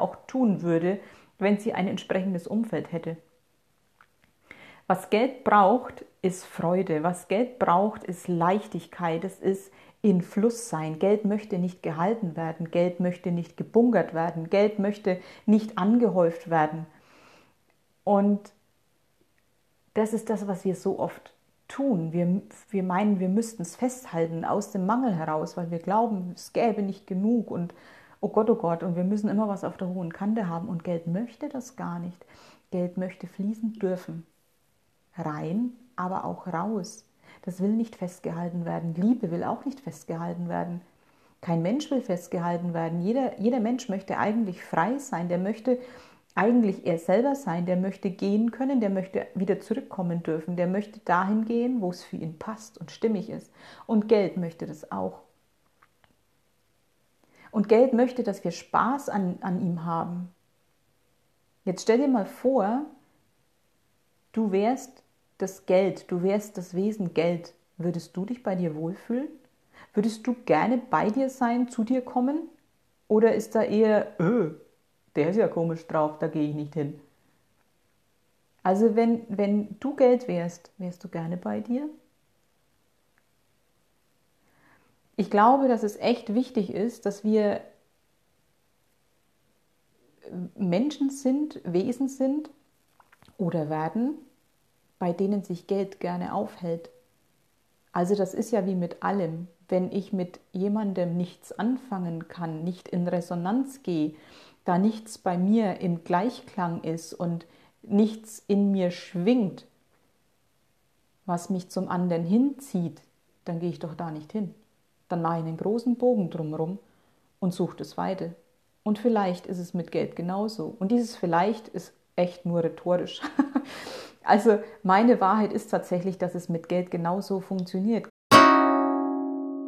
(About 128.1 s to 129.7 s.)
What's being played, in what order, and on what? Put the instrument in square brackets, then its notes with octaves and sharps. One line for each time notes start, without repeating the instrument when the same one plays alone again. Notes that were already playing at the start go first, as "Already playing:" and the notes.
[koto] C#4 D#4 E4 F#4